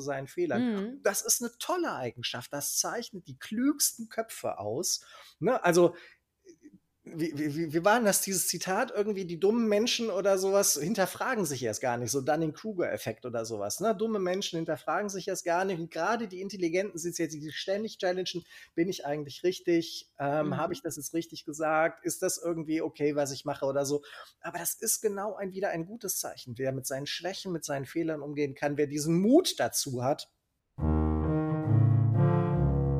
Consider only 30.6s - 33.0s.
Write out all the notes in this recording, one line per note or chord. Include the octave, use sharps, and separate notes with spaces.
D#2
D#3
A2 C#3
D3 F3
C#2